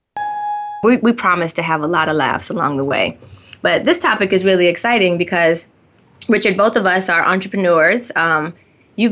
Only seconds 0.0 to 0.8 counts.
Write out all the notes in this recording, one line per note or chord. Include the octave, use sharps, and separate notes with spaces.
G#5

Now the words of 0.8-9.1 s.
we, we promise to have a lot of laughs along the way. But this topic is really exciting because Richard, both of us are entrepreneurs. Um, you've